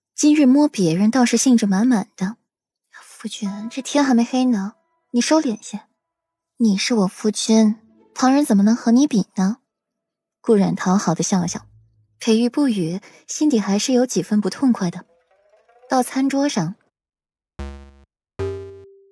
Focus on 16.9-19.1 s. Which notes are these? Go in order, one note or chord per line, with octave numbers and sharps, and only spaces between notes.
C#2
F#2 G4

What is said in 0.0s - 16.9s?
今日摸别人倒是兴致满满的。夫君，这天还没黑呢，你收敛些。你是我夫君，旁人怎么能和你比呢？”顾然讨好的笑笑。裴玉不语，心底还是有几分不痛快的。到餐桌上，